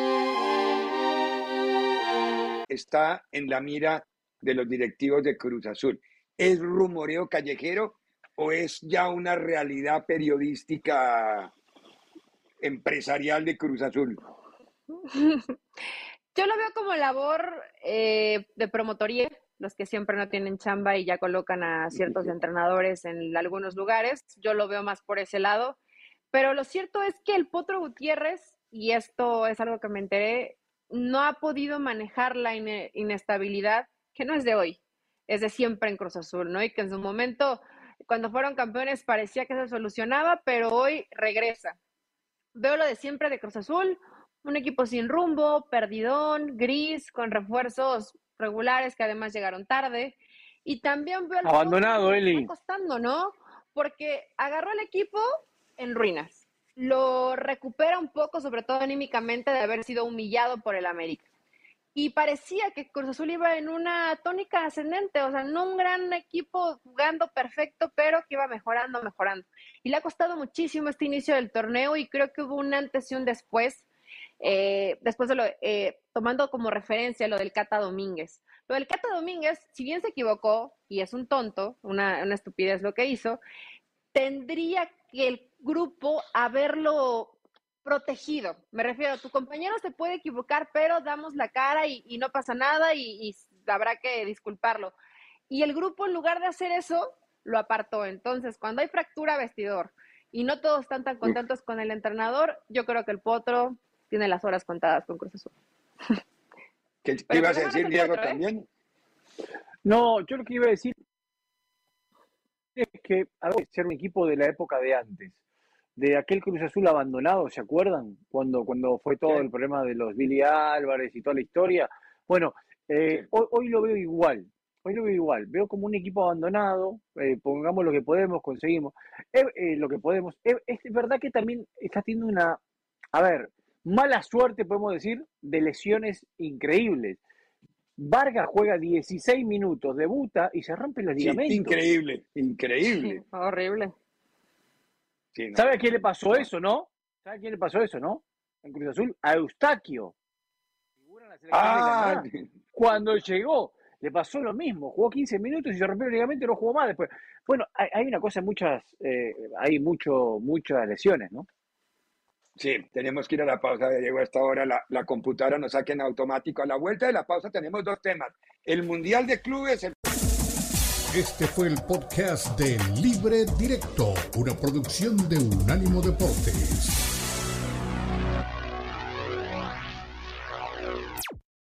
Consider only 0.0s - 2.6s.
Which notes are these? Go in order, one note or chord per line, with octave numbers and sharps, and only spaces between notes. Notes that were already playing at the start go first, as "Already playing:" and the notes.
Already playing: C4 G4 G#5 C6
A#3 D4 G4
C4 D#4 G4 G5 A#5
C4 G4 G5 A#5
A#3 F4 G#4